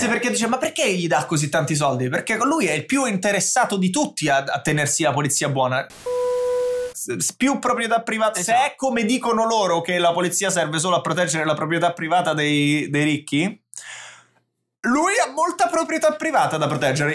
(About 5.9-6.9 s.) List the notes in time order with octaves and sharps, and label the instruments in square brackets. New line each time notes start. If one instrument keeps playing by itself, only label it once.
[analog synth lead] B4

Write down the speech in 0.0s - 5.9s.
Sì, perché dice, ma perché gli dà così tanti soldi? Perché lui è il più interessato di tutti a, a tenersi la polizia buona.